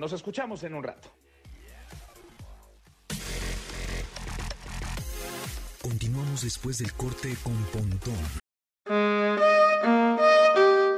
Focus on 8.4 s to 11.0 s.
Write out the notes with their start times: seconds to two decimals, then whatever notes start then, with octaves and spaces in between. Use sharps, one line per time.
8.88 G#3
9.40 D#5
9.84 A#3
10.20 D#5
10.57 G4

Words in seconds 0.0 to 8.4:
Nos escuchamos en un rato. Continuamos después del corte con Pontón